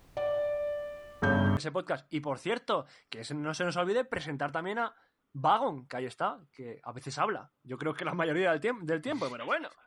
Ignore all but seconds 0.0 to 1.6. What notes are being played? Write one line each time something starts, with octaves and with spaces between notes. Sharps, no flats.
D5
G1 G2 C#3 C#5 G6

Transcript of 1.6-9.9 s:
ese podcast. Y por cierto, que no se nos olvide presentar también a Vagon, que ahí está, que a veces habla. Yo creo que la mayoría del, tiemp- del tiempo, pero bueno,